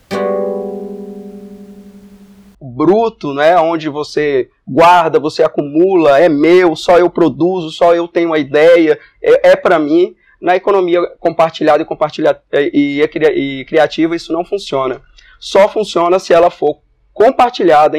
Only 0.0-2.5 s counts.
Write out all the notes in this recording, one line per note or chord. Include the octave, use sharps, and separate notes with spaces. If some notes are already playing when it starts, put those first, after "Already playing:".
G3 G#3 B3 F#4